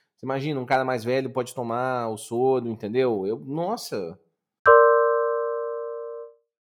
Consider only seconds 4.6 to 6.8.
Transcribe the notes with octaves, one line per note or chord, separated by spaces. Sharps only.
A#4 D5 C6 D6 E6 G6